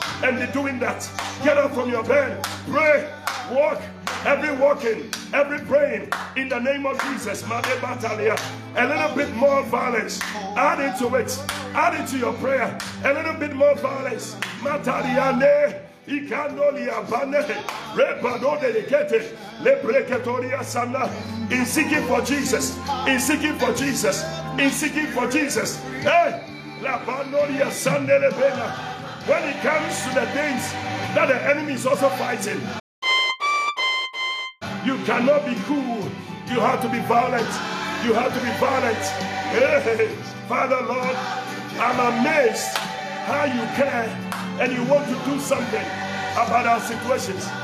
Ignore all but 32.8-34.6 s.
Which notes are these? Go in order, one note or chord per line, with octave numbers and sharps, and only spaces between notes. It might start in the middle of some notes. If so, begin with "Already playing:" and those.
C6
D6
C6
C6